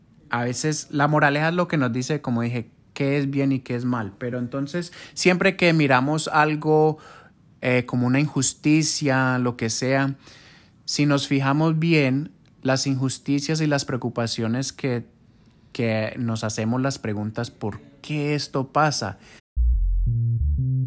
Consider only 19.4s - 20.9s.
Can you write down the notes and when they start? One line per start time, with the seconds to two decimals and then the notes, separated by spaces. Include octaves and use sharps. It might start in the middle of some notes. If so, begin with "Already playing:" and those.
19.57 A#1
19.73 F1
20.07 A#2
20.40 D2
20.58 C3